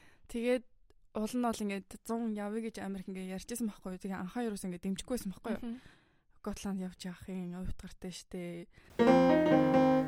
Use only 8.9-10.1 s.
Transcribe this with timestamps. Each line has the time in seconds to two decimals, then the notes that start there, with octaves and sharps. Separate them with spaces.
8.99 A#3
9.07 F2 C4
9.29 D#4
9.46 D#4
9.51 D#3 C4
9.74 C4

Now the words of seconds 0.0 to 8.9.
Тэгээд уул нь бол ингээд 100 явъя гэж Америк ингээд ярьжсэн байхгүй юу. Тэгээ анхаа юус ингээд дэмжихгүйсэн байхгүй юу. Готланд явж явах юм уйтгартай штэ.